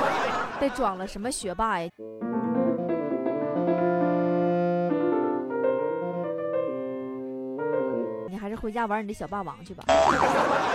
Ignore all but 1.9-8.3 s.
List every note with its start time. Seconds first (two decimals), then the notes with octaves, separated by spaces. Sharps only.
1.99 A2
2.21 A#2 A#3
2.32 C3 A3
2.44 E3 A#3
2.55 F3 C4
2.66 E3 E4
2.77 F3
2.89 E3 E4
3.00 D3
3.11 C3 E4
3.26 E4
3.33 D3
3.41 D4
3.55 F3 D4
3.67 E4
3.78 F4
4.01 D4
4.90 E3 D4
5.00 F4
5.12 C3 A4
5.23 A4
5.50 A#4
5.64 C5
5.78 D3 A#4
5.90 E3
6.01 F3
6.13 F3
6.23 E3 D5
6.38 D5
6.53 C5
6.68 C3
7.57 D3 A#4
7.73 C5
7.80 C3
7.88 C5
7.94 A#2
8.02 A2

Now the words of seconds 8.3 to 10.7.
你还是回家玩你的小霸王去吧。